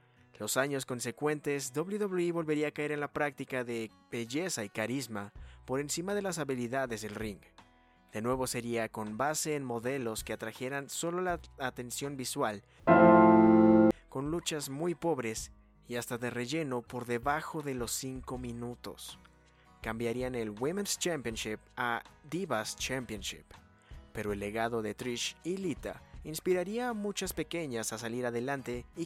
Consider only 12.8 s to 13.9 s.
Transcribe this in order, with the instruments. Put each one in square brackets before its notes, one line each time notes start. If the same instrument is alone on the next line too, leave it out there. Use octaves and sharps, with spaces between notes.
[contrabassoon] A2 [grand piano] F3 C4 F4 C5 E5